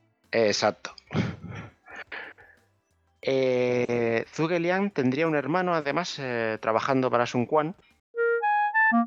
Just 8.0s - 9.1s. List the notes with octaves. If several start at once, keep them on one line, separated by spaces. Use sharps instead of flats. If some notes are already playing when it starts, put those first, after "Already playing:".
A#4
G#5
A5
A#3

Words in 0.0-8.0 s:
Exacto. Eh, Zhuge Liang tendría un hermano, además, eh, trabajando para Sun Quan,